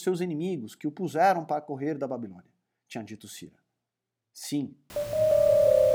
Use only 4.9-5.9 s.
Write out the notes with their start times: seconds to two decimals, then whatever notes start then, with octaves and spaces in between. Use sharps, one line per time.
4.96 D5
5.13 D#5
5.31 D5
5.49 C#5
5.67 C5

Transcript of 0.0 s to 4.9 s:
seus inimigos que o puseram para correr da Babilônia, tinha dito Cira. Sim,